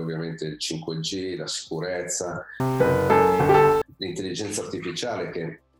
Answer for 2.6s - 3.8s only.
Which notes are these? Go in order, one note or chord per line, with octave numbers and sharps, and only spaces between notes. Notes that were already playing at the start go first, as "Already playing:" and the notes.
Already playing: C3
F#1 B4
F#2 A4
G1
G4
A4